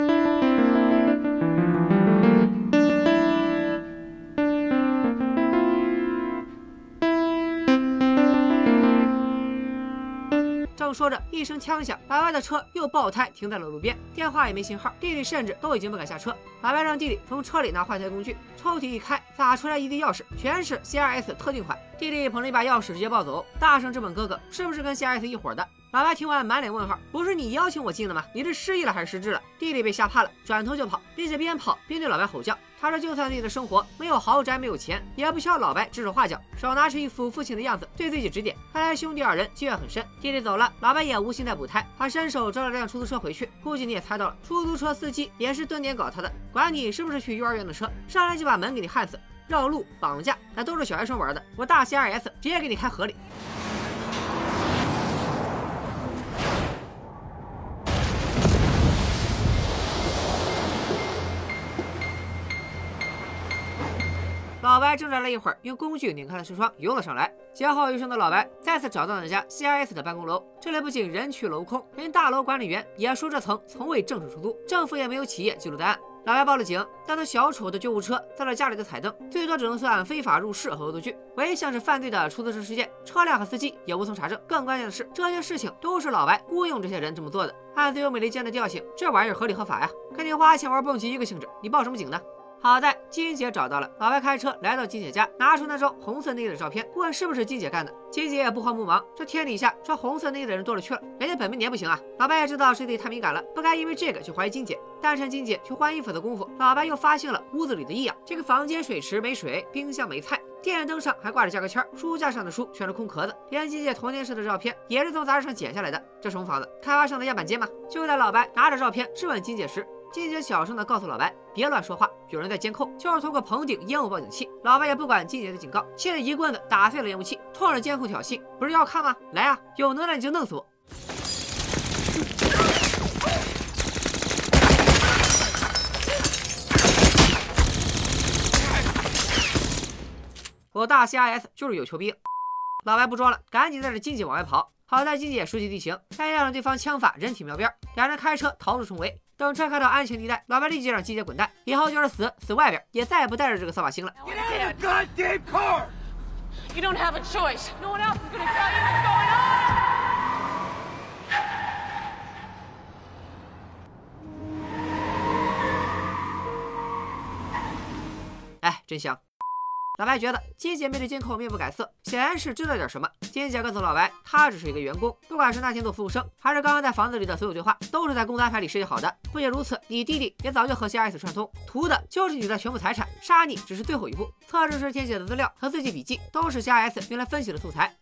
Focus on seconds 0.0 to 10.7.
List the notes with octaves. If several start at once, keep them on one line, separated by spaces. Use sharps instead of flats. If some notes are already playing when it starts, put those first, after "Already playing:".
Already playing: D4
E4
D4
C4
A#3
E4
E4
D4
D4
E3
F3
E3
G3
A3
A#3
D4
D4
E4
D4
C4
A#3
C4
E4
F4
E4
C4
C4
D4
D4
E4
A#3
C4
D4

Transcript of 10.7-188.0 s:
正说着，一声枪响，老白的车又爆胎停在了路边，电话也没信号。弟弟甚至都已经不敢下车。老白让弟弟从车里拿换胎工具，抽屉一开，撒出来一地钥匙，全是 CRS 特定款。弟弟捧着一把钥匙直接暴走，大声质问哥哥是不是跟 CRS 一伙的。老白听完满脸问号，不是你邀请我进的吗？你是失忆了还是失智了？弟弟被吓怕了，转头就跑，并且边跑边对老白吼叫。他说就算自己的生活没有豪宅没有钱，也不需要老白指手画脚，手拿着一副父亲的样子对自己指点。看来兄弟二人积怨很深。弟弟走了，老白也无心再补胎，他伸手招了辆出租车回去。估计你也猜到了，出租车司机也是蹲点搞他的，管你是不是去幼儿园的车，上来就把门给你焊死。绕路、绑架，那都是小学生玩的。我大 C R S 直接给你开河里。老白挣扎了一会儿，用工具拧开了车窗，游了上来。劫后余生的老白再次找到了那家 C R S 的办公楼，这里不仅人去楼空，连大楼管理员也说这层从未正式出租，政府也没有企业记录在案。老白报了警，但那小丑的救护车在了家里的彩灯，最多只能算非法入室和恶作剧。唯一像是犯罪的出租车事件，车辆和司机也无从查证。更关键的是，这些事情都是老白雇佣这些人这么做的。按最优美利坚的调性，这玩意儿合理合法呀，跟你花钱玩蹦极一个性质。你报什么警呢？好在金姐找到了，老白开车来到金姐家，拿出那张红色内衣的照片，问是不是金姐干的。金姐也不慌不忙，这天底下穿红色内衣的人多了去了，人家本命年不行啊。老白也知道是自己太敏感了，不该因为这个去怀疑金姐。但趁金姐去换衣服的功夫，老白又发现了屋子里的异样。这个房间水池没水，冰箱没菜，电灯上还挂着价格签，书架上的书全是空壳子，连金姐童年时的照片也是从杂志上剪下来的。这什么房子？开发商的样板间吗？就在老白拿着照片质问金姐时。金姐小声的告诉老白：“别乱说话，有人在监控。”就是通过棚顶烟雾报警器。老白也不管金姐的警告，气得一棍子打碎了烟雾器，冲着监控挑衅：“不是要看吗？来啊，有能耐你就弄死我！” 我大 C I S 就是有求必应。老白不装了，赶紧带着金姐往外跑。好在金姐熟悉地形，再加上对方枪法人体描边，两人开车逃出重围。等车开到安全地带，老白立即让机姐滚蛋，以后就是死死外边，也再也不带着这个扫把星了。哎，真香。老白觉得金姐面对监控面不改色，显然是知道点什么。金姐告诉老白，她只是一个员工，不管是那天做服务生，还是刚刚在房子里的所有对话，都是在工作安排里设计好的。不仅如此，你弟弟也早就和 CRS 串通，图的就是你的全部财产，杀你只是最后一步。测试时填写的资料和自己笔记，都是 CRS 用来分析的素材。